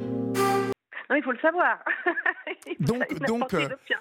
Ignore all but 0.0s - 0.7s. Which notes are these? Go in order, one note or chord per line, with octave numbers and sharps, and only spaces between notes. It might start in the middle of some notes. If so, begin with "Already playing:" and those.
Already playing: A#2 G3 C4
G4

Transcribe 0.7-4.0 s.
Non, il faut le savoir. donc, donc euh,